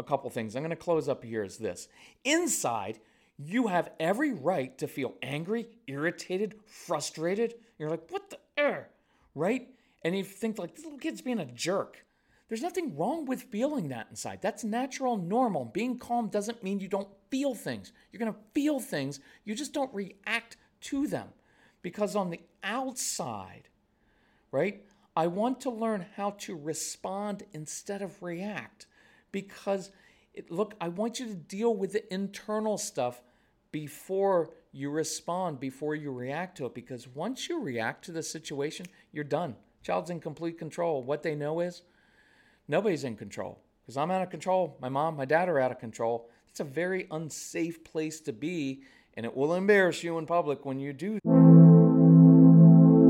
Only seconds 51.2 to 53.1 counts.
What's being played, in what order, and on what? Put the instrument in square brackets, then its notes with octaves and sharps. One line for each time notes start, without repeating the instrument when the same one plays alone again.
[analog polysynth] E3 A3 C4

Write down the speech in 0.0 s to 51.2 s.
couple things. I'm going to close up here is this. Inside, you have every right to feel angry, irritated, frustrated. You're like, what the air? Right? And you think like this little kid's being a jerk. There's nothing wrong with feeling that inside. That's natural, normal. Being calm doesn't mean you don't feel things. You're to feel things, you just don't react to them. Because on the outside, right, I want to learn how to respond instead of react. Because it, look, I want you to deal with the internal stuff before you respond, before you react to it. Because once you react to the situation, you're done. Child's in complete control. What they know is nobody's in control. Because I'm out of control. My mom, my dad are out of control. It's a very unsafe place to be, and it will embarrass you in public when you do